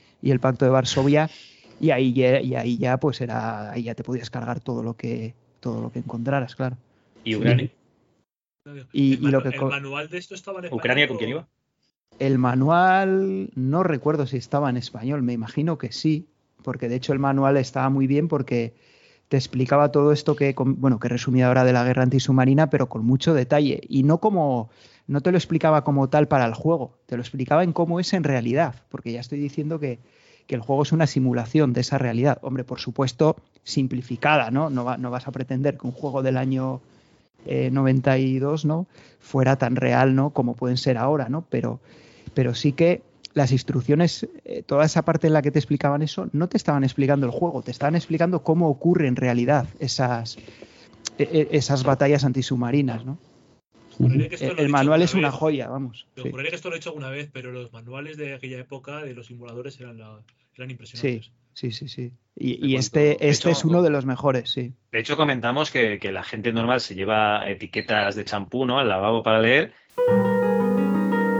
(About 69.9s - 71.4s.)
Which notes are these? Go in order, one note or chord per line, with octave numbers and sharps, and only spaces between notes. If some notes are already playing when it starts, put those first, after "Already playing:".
B4
A#2 G3 A#4
A#4
G#4
B3
C#4
D#4
A#4